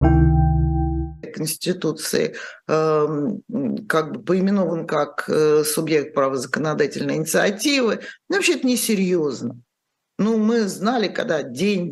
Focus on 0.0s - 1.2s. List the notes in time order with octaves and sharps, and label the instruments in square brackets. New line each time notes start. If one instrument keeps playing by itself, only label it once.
[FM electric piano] C#2 C3 D#3 E4 G5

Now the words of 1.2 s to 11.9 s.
Конституции эм, как бы поименован как э, субъект права законодательной инициативы. Ну, вообще это несерьезно. Ну, мы знали, когда день,